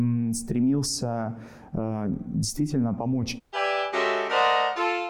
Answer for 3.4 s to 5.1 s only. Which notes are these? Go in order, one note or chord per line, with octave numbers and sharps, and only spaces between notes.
G4 B4 D5 E5 G5 G#5
G#3 C#4 F#4 G4 A4 E5
A3 A#4 C5 D5 D#5 F#5
F4 A4